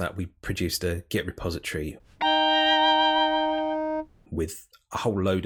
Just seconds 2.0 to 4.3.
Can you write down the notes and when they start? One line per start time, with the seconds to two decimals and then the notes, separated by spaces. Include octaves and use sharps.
2.22 D#4 G5 A#5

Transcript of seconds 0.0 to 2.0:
that, we produced a Git repository